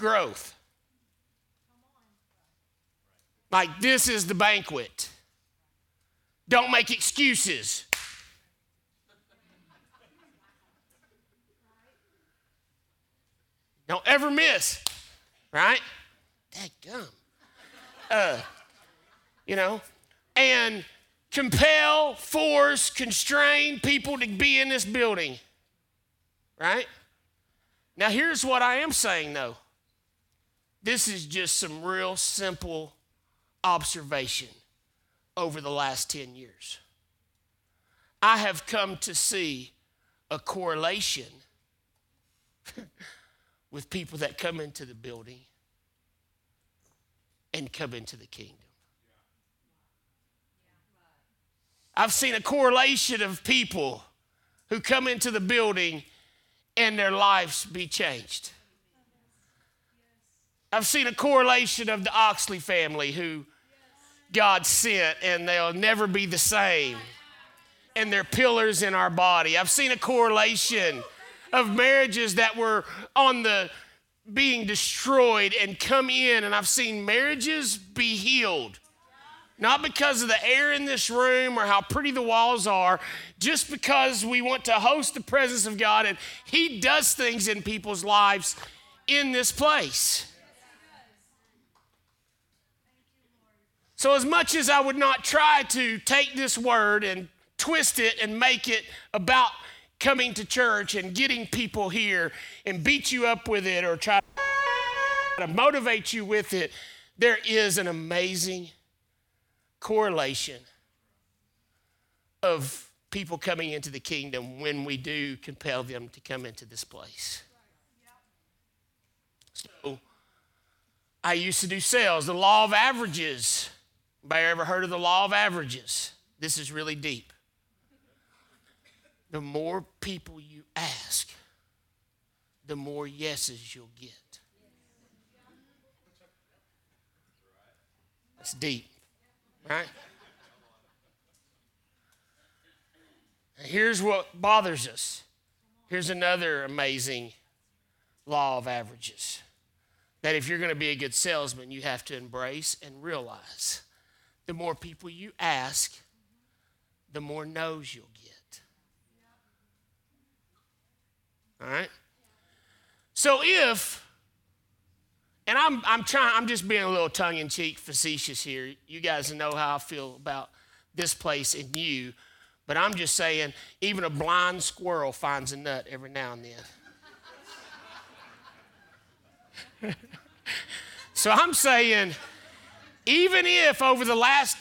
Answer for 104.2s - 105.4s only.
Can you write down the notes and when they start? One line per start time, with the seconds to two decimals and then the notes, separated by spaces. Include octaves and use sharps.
104.37 C#5
104.67 B4
104.96 C#5